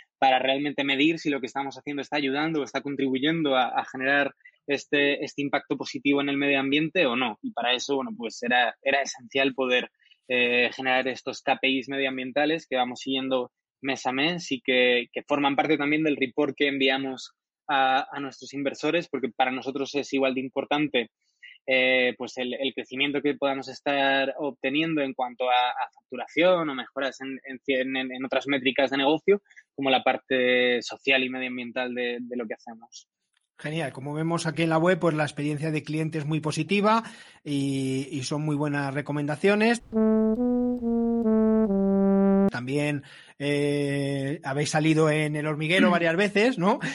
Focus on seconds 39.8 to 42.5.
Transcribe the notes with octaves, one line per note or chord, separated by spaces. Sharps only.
A3
B3
A#3
A3
G3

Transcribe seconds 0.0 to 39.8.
para realmente medir si lo que estamos haciendo está ayudando o está contribuyendo a, generar este, este impacto positivo en el medio ambiente o no. Y para eso, bueno, pues era, era esencial poder eh, generar estos KPIs medioambientales que vamos siguiendo mes a mes y que, que forman parte también del report que enviamos a, a nuestros inversores, porque para nosotros es igual de importante eh, pues el, el, crecimiento que podamos estar obteniendo en cuanto a, a facturación o mejoras en, en, en, otras métricas de negocio, como la parte social y medioambiental de, de lo que hacemos. Genial, como vemos aquí en la web, pues la experiencia de cliente es muy positiva y, son muy buenas recomendaciones.